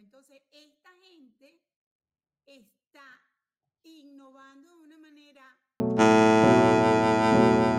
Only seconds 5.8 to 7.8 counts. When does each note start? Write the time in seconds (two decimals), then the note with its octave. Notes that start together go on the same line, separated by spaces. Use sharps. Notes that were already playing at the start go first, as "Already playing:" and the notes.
Already playing: B2 F#3 A3
5.99 A2
6.43 B2 F#3 A3
7.32 B2 F#3 A3